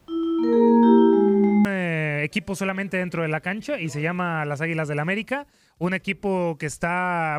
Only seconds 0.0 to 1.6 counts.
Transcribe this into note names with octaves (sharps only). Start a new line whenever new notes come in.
E4
E4
A#3 A#4
A#3 G#4
A#3
E4 G4
E4
G#3
G#3
G#3